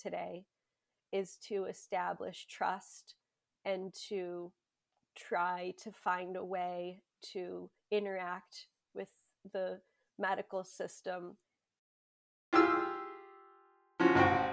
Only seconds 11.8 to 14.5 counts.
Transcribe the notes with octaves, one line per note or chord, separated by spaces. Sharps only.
F4 G4 G#4 E6 F6
F3 C#4 F#4
A1 F#4 C5 G5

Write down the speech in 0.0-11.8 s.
today is to establish trust and to try to find a way to interact with the medical system